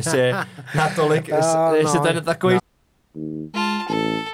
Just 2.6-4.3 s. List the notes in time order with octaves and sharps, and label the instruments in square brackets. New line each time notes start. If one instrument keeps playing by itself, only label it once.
[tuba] D#2
[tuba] G#3 [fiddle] F4 A5
[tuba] A1 [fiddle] A4